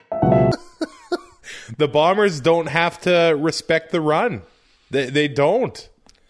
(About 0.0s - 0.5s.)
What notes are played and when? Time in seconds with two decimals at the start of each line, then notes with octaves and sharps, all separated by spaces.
0.12 E5
0.22 C#2 B2 F#3 F#5
0.32 E5